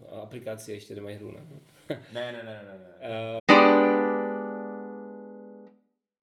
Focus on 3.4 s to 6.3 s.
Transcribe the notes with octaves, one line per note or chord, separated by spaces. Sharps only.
G#3 B3 D4 G4 D5